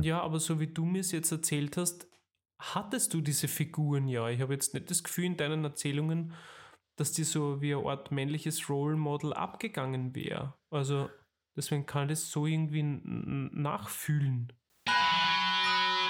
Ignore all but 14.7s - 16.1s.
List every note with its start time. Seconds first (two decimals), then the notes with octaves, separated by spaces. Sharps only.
14.87 A#3 G#5 B5 F#6
15.00 F#3
15.12 E3
15.25 F#3
15.64 B5 D#6 F#6 A#6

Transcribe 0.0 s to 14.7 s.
Ja, aber so wie du mir es jetzt erzählt hast, hattest du diese Figuren ja. Ich habe jetzt nicht das Gefühl in deinen Erzählungen, dass die so wie eine Art männliches Role Model abgegangen wäre. Also deswegen kann ich das so irgendwie nachfühlen.